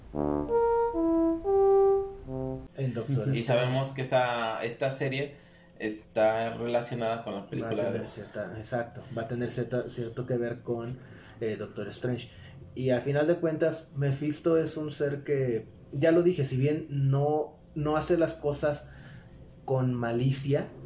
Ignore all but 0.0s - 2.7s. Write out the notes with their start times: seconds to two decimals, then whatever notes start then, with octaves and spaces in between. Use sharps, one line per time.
0.14 D2
0.50 A#4
0.95 E4
1.45 G4
2.25 C3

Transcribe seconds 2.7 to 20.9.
En Doctor Y sabemos que esta, esta serie está relacionada con la Va a película de... cierta- exacto, va a tener cierta- cierto que ver con eh, Doctor Strange. Y a final de cuentas, Mephisto es un ser que, ya lo dije, si bien no, no hace las cosas con malicia,